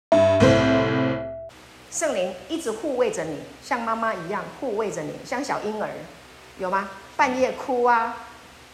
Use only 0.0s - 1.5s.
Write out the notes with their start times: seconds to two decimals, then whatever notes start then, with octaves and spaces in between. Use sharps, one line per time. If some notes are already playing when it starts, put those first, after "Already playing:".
0.12 G2 E5
0.40 C2 A2 C5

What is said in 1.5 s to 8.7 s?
圣灵一直护卫着你，像妈妈一样护卫着你，像小婴儿。有吗？半夜哭啊，